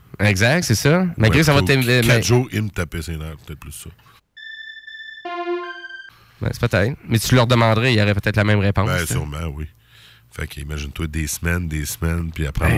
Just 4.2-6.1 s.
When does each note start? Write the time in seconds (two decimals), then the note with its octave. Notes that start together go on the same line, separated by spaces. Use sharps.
4.37 A6
4.87 A6
5.25 F4
5.63 G6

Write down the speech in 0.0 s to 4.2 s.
Exact, c'est ça. Malgré que ça va t'aimer. 4 jours, ils me tapaient ses nerfs, peut-être plus ça.